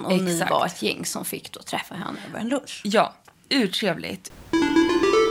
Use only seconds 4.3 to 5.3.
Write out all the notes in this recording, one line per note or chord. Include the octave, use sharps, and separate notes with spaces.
E4
D4
E4
F4
G4
A4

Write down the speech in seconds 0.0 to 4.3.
Och ni Exakt. var ett gäng som fick då träffa henne över en lunch. Ja, urtrevligt.